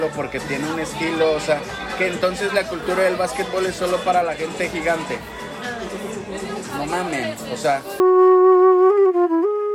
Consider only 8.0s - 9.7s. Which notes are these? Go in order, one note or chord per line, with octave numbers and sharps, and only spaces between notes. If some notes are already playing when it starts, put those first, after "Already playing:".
Already playing: F#4
G#4
G4
F#4
F4
E4
G#4